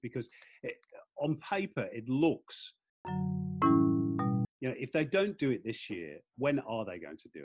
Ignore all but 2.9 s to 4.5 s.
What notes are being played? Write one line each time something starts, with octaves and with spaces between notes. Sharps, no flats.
F#2 D3 F#3
A2 E3 G3 C#4 E4
B2 G3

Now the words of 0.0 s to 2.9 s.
Because it, on paper, it looks,